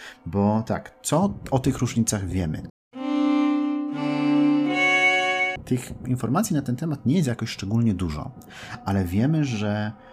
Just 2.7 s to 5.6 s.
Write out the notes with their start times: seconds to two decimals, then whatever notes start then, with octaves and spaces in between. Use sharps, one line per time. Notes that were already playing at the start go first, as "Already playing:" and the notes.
2.95 C4 D4
3.92 D3 C4 D4
4.69 F#4 C#5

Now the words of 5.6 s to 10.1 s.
Tych informacji na ten temat nie jest jakoś szczególnie dużo, ale wiemy, że